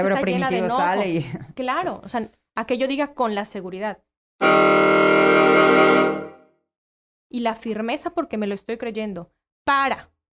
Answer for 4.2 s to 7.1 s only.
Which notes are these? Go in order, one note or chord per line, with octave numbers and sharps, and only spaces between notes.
F2 D#3 G3 C4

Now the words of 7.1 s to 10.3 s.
y la firmeza porque me lo estoy creyendo. Para,